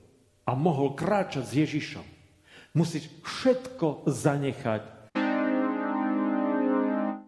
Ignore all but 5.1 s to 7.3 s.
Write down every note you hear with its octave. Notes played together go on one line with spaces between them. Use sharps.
G#3 C4 D4 D#4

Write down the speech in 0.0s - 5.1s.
a mohol kráčať s Ježišom, musíš všetko zanechať